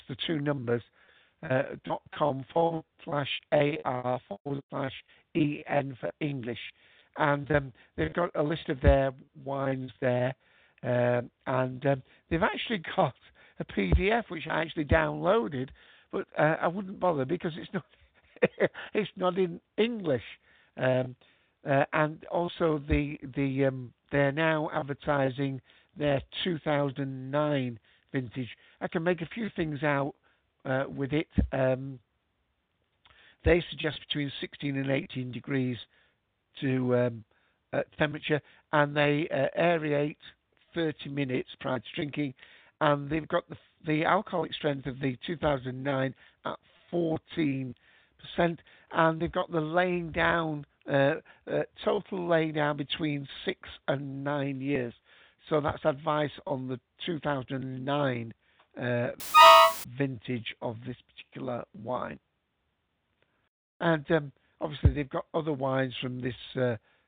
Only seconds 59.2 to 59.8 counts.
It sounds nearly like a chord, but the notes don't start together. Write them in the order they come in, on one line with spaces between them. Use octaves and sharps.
D#6 A#5 B5 E5 C#6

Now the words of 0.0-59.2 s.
the two numbers. Dot com forward slash AR forward slash EN for English. And um, they've got a list of their wines there. Um, and um, they've actually got a PDF which I actually downloaded, but uh, I wouldn't bother because it's not it's not in English. Um, uh, and also the the um, they're now advertising their 2009 vintage. I can make a few things out uh, with it. Um, they suggest between 16 and 18 degrees to um, uh, temperature, and they uh, aerate 30 minutes prior to drinking. And they've got the, the alcoholic strength of the 2009 at 14 percent, and they've got the laying down Uh, uh, total laydown between six and nine years. So that's advice on the 2009 uh,